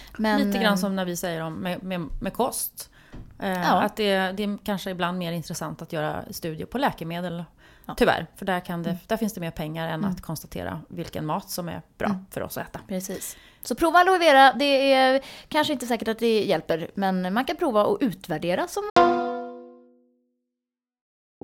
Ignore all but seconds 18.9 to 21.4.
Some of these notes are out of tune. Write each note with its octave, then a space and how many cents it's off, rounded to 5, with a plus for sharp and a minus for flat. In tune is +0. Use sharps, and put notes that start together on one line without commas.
B3 +0 F4 +0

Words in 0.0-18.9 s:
Men, Lite grann som när vi säger om med, med, med kost Eh, Ja. Att det, det är kanske ibland mer intressant att göra studier på läkemedel. Ja. Tyvärr, för där, kan det, där finns det mer pengar än att konstatera vilken mat som är bra Mm. för oss att äta. Precis. Så prova aloe vera. Det är kanske inte säkert att det hjälper, men man kan prova och utvärdera som